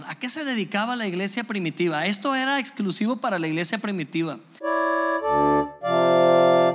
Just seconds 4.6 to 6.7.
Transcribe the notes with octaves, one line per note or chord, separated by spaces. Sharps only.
E4 C#5 D5
D2 A4 D5
C3 F3 D5 F5